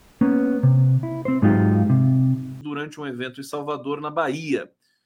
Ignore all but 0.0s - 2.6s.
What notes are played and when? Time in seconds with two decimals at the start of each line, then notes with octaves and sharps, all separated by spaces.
0.21 A#3 B3 C#4
0.63 C3
1.03 E4
1.25 C4 C5
1.42 G#2 F#3 G#3 D#4 F4 G4
1.90 C3